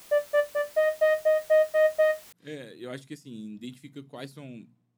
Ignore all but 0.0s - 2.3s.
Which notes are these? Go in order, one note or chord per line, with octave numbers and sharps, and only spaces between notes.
D5
D5
D5
D#5
D#5
D#5
D#5
D#5
D#5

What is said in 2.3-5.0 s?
É, eu acho que assim, identifica quais são.